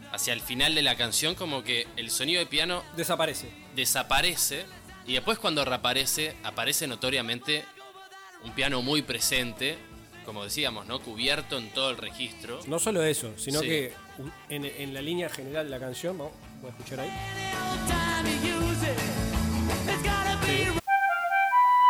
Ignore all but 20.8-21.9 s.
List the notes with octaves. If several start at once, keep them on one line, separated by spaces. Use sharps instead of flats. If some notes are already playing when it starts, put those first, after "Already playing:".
G5
G5
F5
G5
B5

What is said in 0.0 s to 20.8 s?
hacia el final de la canción, como que el sonido de piano... Desaparece. Desaparece. Y después cuando reaparece, aparece notoriamente un piano muy presente, como decíamos, ¿no? Cubierto en todo el registro. No solo eso, sino que en, en, la línea general de la canción, vamos, voy a escuchar ahí.